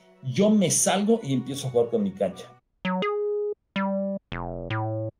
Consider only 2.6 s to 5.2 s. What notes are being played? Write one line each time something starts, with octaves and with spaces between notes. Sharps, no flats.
F#3
G#4
G3
F1
A2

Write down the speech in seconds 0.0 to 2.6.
yo me salgo y empiezo a jugar con mi cancha.